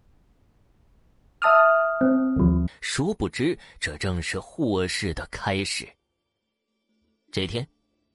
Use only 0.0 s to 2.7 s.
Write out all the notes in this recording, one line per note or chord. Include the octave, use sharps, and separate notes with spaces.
E5 A5 D#6 F6
C4
D#2 F3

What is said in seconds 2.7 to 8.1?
殊不知，这正是祸事的开始。这天。